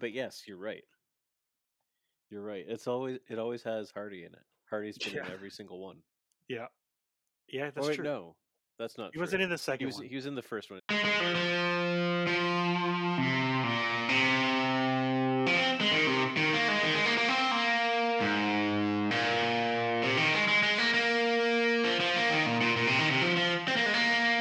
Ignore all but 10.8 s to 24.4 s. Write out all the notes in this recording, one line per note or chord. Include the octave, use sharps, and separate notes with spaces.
G#3
G#3
F3
F3
F3
C3
A#2
C3
F3
C4
G#3
D#3
C3
D#3
A#3
G#3
D#3
G#3
A#3
A#3
C4
A#3
G#2
A#2
C3
D#3
G#3
G#3
G#3
A#3
A#3
F3
F3
A#3
D#3
A#2
A#2
A#2
C3
D#3
C3
F3
F3
C4
A#3
G#3
A#3